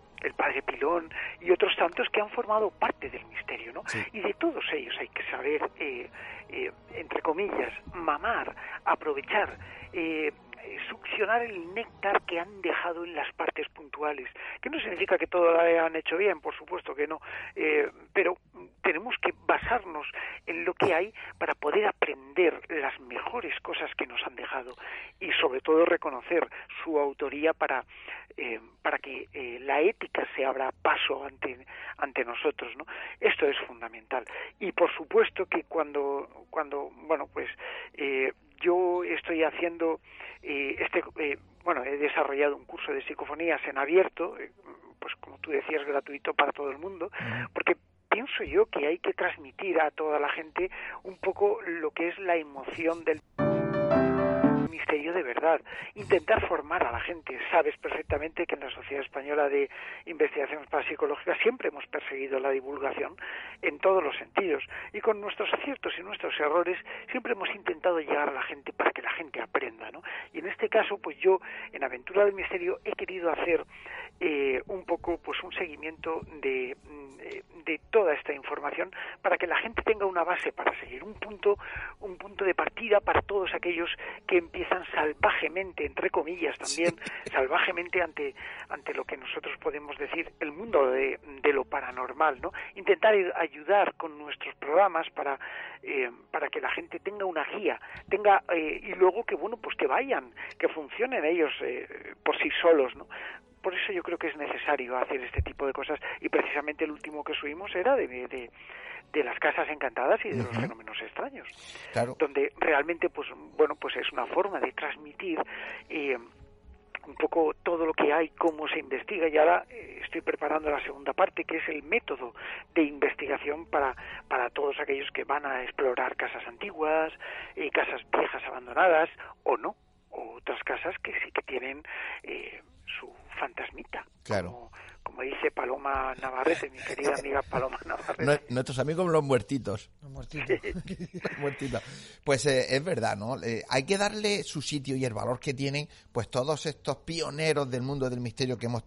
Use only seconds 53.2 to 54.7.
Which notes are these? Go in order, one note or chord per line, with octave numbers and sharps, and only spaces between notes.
D2 C3 E3 D5
D5
E2 C3 G3 C4 E5
D5
D3 A3 C4